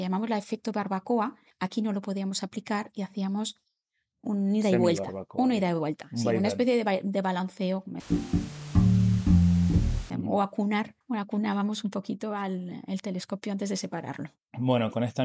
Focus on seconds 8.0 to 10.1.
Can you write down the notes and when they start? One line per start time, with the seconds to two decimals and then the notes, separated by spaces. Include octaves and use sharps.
8.10 C4 F4
8.33 D3
8.75 D1
9.26 F2
9.70 D#1 C#2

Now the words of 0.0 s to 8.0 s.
llamamos el efecto barbacoa, aquí no lo podíamos aplicar y hacíamos un ida y vuelta. Una ida y vuelta. una especie de, balanceo